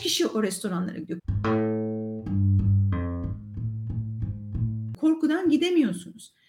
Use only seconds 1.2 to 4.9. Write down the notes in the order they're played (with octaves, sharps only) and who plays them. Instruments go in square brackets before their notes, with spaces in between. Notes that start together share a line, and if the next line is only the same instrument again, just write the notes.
[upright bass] G#2
A2
G2
G2
F2
G#2
A2
A2
G#2
A2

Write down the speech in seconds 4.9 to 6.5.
Korkudan gidemiyorsunuz.